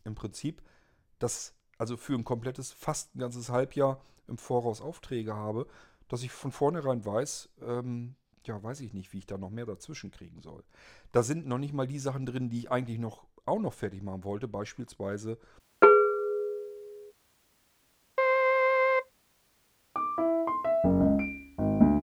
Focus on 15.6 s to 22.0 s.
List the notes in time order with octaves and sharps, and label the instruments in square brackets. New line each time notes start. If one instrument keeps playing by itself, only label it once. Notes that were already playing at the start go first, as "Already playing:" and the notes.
[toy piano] G#4 B4
[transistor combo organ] C5
[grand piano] D6
E4
C6
E5
F#1
C#2
D7
G#1
D2